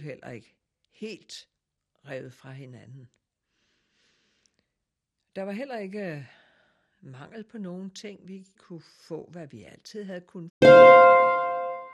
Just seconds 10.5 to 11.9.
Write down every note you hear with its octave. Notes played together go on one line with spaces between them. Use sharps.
C5 F5